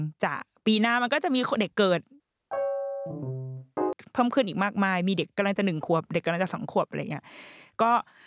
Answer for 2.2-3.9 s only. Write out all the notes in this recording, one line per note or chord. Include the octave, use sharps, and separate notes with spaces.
C#5 E5 G5
D3 E3
C3
D#4 F#4 G#4 C5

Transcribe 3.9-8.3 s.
เพิ่มขึ้นอีกมากมาย มีเด็กกำลังจะหนึ่งขวบ เด็กกำลังจะสองขวบอะไรเงี้ยก็